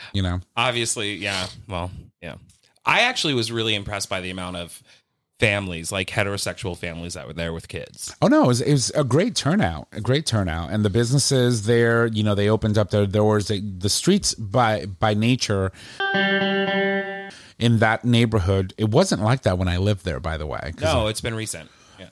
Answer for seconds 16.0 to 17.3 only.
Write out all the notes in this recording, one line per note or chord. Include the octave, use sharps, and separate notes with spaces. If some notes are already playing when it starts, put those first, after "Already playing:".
Already playing: G4
G3
G3
G3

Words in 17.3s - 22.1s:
in that neighborhood, it wasn't like that when I lived there. By the way, no it's been recent yeah.